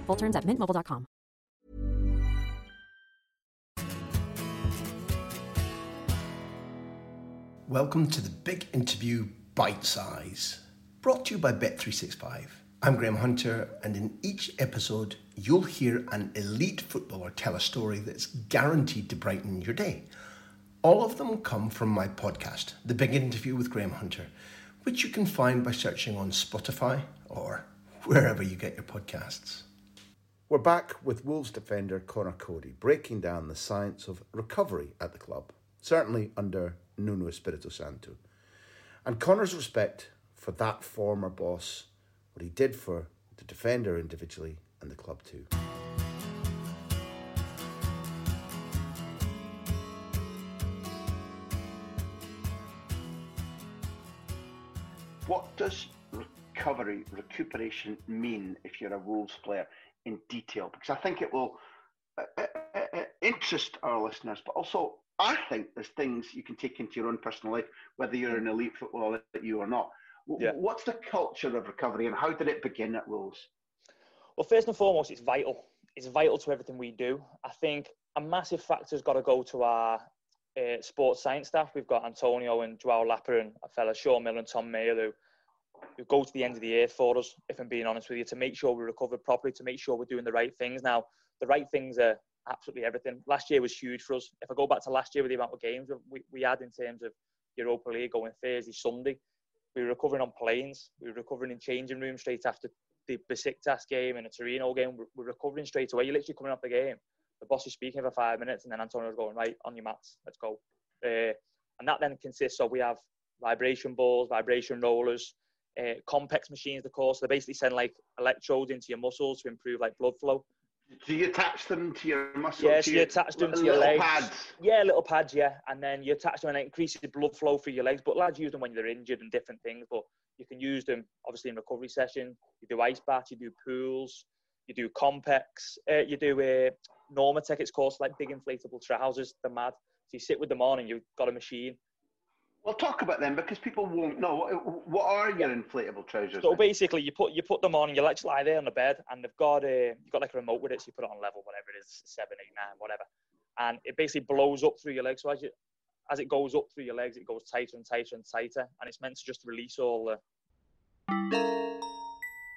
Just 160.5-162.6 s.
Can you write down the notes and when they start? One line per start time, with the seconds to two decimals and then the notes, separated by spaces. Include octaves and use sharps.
161.08 G3 E4
161.31 C#4 A4 A#4 E5 F5 A#5
161.82 A#5
162.22 B6